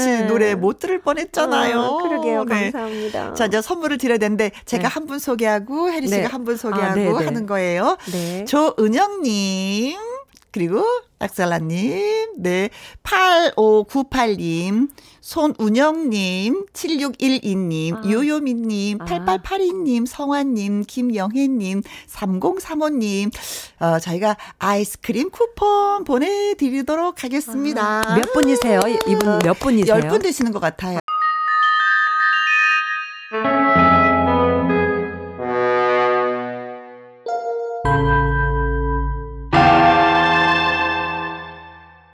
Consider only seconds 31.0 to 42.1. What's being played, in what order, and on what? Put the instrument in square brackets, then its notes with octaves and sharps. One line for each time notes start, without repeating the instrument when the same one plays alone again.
[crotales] D#6
A#6
A6
G7
G6
G#6
A6
A#6
F7
D#7
A#6
[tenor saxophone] A3
[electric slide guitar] C#4 [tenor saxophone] E5
[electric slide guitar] F2 G#3 G#5
[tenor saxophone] B3
G#4
[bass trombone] B2
[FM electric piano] A#4 F5
A1 C#3 C#4 A4 B5 G6
[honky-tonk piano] E2 F5 G5 [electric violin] C5 A5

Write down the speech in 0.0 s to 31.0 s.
네. 노래 못 들을 뻔 했잖아요. 어, 그러게요. 네. 감사합니다. 자, 이제 선물을 드려야 되는데, 제가 네. 한분 소개하고, 혜리 씨가 네. 한분 소개하고 아, 하는 거예요. 네. 조은영님, 그리고 낙살라님, 네. 8598님, 손운영님, 7612님, 아. 요요미님, 아. 8882님, 성환님, 김영혜님, 3035님, 어, 저희가 아이스크림 쿠폰 보내드리도록 하겠습니다. 아. 몇 분이세요? 이분 몇 분이세요? 10분 되시는 것 같아요.